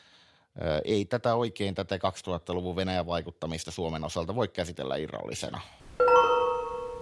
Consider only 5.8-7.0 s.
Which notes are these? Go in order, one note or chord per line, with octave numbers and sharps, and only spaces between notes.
B4
A#5
C#6
A#4